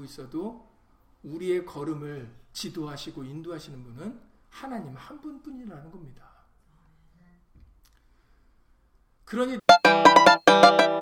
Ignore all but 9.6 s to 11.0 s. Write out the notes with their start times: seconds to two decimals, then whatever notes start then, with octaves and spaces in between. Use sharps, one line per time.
9.69 F5 A5
9.85 E3 G3 G5
10.05 G5 B5
10.16 B5
10.26 F5 A5
10.47 E3 G3 G5
10.63 D5 F5
10.79 E5 G5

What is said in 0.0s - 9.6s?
있어도 우리의 걸음을 지도하시고 인도하시는 분은 하나님 한 분뿐이라는 겁니다. 그러니